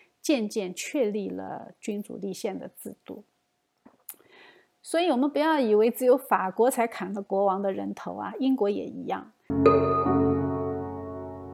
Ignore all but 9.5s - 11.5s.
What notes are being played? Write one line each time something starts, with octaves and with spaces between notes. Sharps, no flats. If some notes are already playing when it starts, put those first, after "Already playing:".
Already playing: F#2 C#3 A3 F#4
A4
F#2 C#3 A3 F#4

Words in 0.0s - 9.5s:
渐渐确立了君主立宪的制度。所以，我们不要以为只有法国才砍了国王的人头啊，英国也一样。